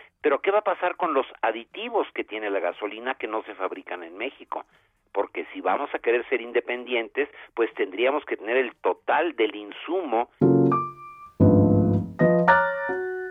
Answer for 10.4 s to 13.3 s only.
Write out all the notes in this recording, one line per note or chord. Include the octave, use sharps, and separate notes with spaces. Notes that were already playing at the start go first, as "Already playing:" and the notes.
C#3 F#3 A#3 F4 A4
D6
G#1 C#2 G2 F3 A3 B4
F3 B4 D#5 A#6
C#5 A#5 D6 F6 F#6 A6
F#4